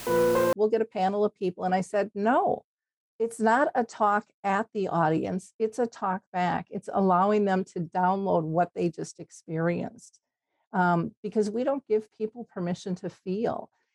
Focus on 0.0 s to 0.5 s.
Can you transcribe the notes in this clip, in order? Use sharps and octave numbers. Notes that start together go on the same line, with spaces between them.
A#2 F3 B4
C5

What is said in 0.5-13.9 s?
We'll get a panel of people." And I said, "No, it's not a talk at the audience. It's a talk back. It's allowing them to download what they just experienced, um, because we don't give people permission to feel."